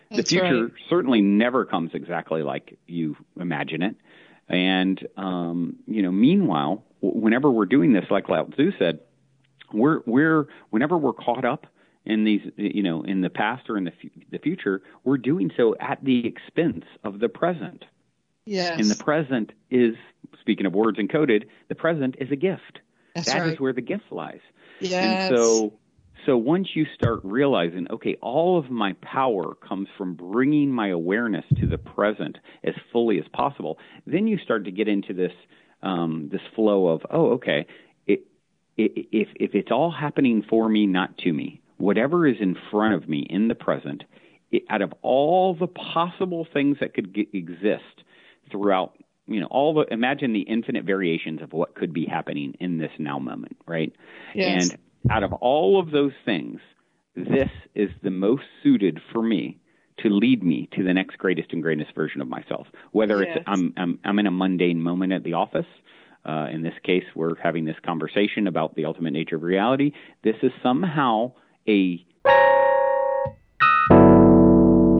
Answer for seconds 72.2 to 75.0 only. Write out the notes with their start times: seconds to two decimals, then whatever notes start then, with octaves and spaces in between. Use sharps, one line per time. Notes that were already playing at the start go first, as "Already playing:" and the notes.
72.25 C5 C#5 G#5 A#5 A#6
73.60 D#6 E6 F#6 A#6
73.90 G1 F#3 B3 E4 A4 D5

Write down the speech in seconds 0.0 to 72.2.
That's the future right. certainly never comes exactly like you imagine it. And um, you know, meanwhile, whenever we're doing this, like Lao Tzu said, we're we're whenever we're caught up in these, you know, in the past or in the f- the future, we're doing so at the expense of the present. Yes. And the present is, speaking of words encoded, the present is a gift. That's That right. is where the gift lies. Yes. And so so once you start realizing, okay, all of my power comes from bringing my awareness to the present as fully as possible, then you start to get into this um, this flow of, oh, okay, it, it, if if it's all happening for me, not to me, whatever is in front of me in the present, it, out of all the possible things that could get, exist throughout you know all the imagine the infinite variations of what could be happening in this now moment right Yes. and out of all of those things, this is the most suited for me to lead me to the next greatest and greatest version of myself. Whether Yes. it's I'm, I'm I'm in a mundane moment at the office. Uh, in this case, we're having this conversation about the ultimate nature of reality. This is somehow a